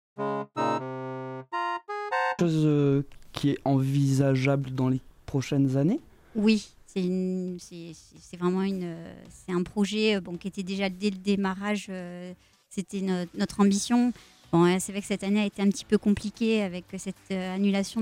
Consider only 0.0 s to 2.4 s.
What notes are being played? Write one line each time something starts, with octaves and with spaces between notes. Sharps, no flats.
C#3 G#3
A#2 C#3 D#4 E6
C3
F4 A#5
G#4
C5 F#5 A5 A#5